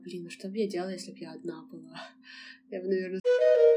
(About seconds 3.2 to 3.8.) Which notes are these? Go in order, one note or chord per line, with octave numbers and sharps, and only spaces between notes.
B4
D#5
A#4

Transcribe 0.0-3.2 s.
блин, а что бы я делала, если бы я одна была? Я бы, наверное,